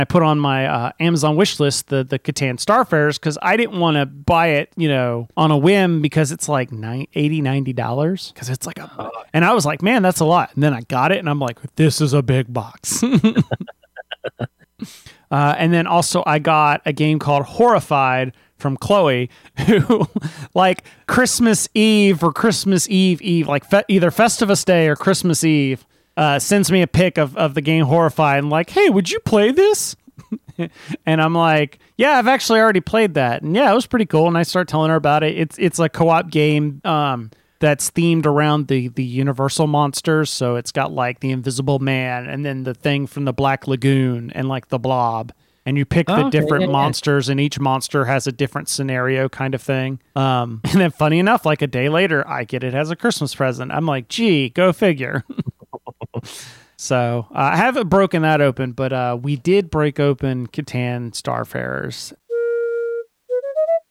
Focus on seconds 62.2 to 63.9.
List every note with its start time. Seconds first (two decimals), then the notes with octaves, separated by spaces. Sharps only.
62.30 A#4
63.30 B4
63.42 C#5
63.55 D#5
63.67 E5